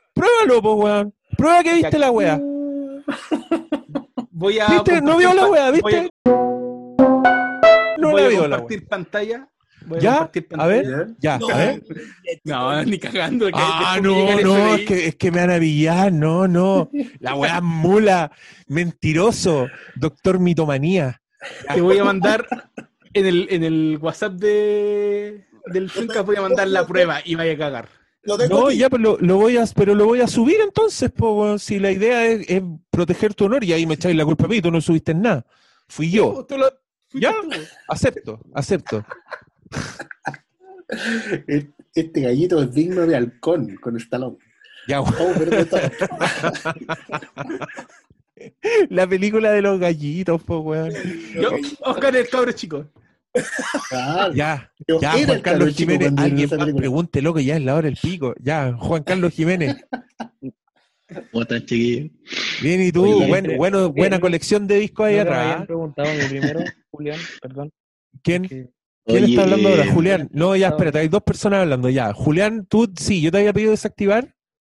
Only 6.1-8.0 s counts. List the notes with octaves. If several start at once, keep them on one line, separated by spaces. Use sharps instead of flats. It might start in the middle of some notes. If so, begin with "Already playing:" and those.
B3
C4
F#5
E5